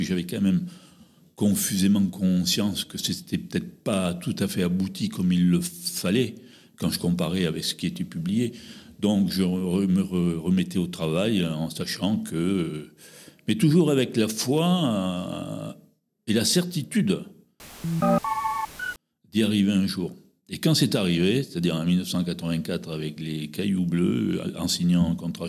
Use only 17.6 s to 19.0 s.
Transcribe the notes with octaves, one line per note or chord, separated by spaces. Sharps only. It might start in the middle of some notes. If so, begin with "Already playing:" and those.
E3
F3 A#3 D5 G5 D#6
A5 C#6
F#6